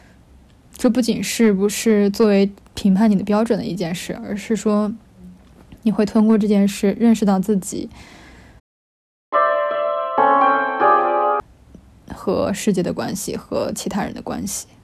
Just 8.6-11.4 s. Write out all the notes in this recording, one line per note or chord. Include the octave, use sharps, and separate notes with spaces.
C5 D5 E5 C6
E5
C4 C#4 A4
C5 G5
F4 G4 G#4 D5